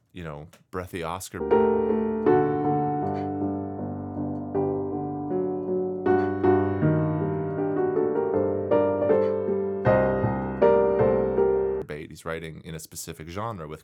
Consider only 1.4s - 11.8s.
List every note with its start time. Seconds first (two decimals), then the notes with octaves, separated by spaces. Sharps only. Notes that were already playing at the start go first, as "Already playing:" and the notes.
Already playing: D2 G4 A#4
1.51 A3 G4 A#4
1.89 A3
2.26 D3 F#4 A4
2.64 D3
3.02 G2
3.41 G2
3.78 G1
4.17 G1
4.55 G1 G4
4.92 D3
5.30 F#3
5.68 F#3
6.06 G2 F#4
6.44 G2 F#4
6.82 D#3
7.20 G3
7.58 D4 G4
7.76 F#4
7.95 D4 F#4 A4
8.15 G4 A#4
8.33 G2 A4 C5
8.71 G2 A#4 D5
9.01 D5
9.09 G3 A4 C5
9.48 G3
9.85 C2 C5 D#5
10.23 C2
10.62 G3 A#4 D5
10.99 C2 A4 C5
11.37 G3 G4 A#4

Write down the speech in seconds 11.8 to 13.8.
bait. He's writing in a specific genre with